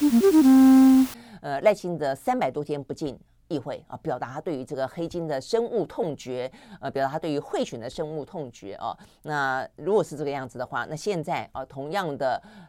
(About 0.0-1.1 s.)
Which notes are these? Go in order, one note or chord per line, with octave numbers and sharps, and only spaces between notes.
D4
A#3
G4
D#4
C4